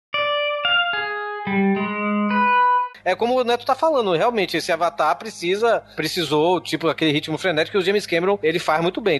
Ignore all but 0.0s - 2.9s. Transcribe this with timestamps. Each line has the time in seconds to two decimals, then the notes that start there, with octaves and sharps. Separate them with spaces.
0.14 D5
0.65 F5
0.93 G#4
1.47 G3
1.76 G#3
2.30 B4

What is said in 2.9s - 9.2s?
É como o Neto tá falando, realmente, esse Avatar precisa, precisou, tipo, aquele ritmo frenético que o James Cameron, ele faz muito bem.